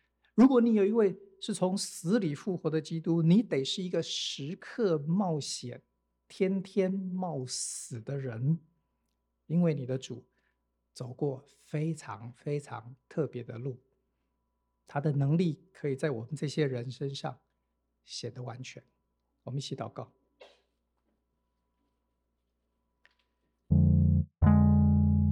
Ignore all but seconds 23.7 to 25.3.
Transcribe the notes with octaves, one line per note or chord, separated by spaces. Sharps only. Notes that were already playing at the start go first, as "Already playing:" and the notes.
Already playing: F2 D3 F3 G#3
F2 D3 G#3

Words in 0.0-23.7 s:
如果你有一位是从死里复活的基督，你得是一个时刻冒险。天天冒死的人，因为你的主走过非常非常特别的路，他的能力可以在我们这些人身上显得完全。我们一起祷告，